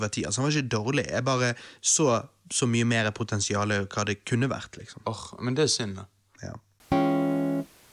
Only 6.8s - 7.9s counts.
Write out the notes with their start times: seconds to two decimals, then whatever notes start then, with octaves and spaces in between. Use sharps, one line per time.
6.92 E3 G#3 C#4 F4 G5